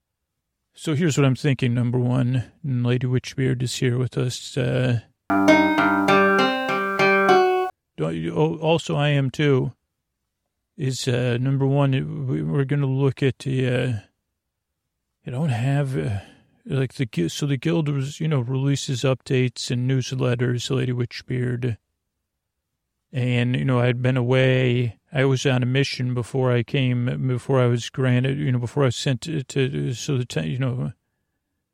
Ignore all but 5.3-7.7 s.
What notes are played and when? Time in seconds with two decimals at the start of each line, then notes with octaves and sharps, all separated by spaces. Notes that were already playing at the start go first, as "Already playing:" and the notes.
Already playing: G2
5.48 D#4
5.78 G2
6.08 G3
6.39 C4
6.69 G3
6.99 G3
7.29 F#4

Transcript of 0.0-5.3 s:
So here's what I'm thinking. Number one, Lady Witchbeard is here with us. Uh,